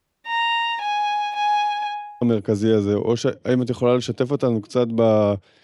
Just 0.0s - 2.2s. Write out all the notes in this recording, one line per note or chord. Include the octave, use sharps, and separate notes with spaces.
A#5
G#5
G#5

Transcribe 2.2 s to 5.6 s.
המרכזי הזה, או האם את יכולה לשתף אותנו קצת ב,